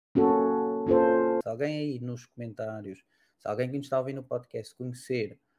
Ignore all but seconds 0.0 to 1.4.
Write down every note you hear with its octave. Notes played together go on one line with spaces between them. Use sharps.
A#3 C#4 F#4 A4
A#3 C#4 F4 A4 C5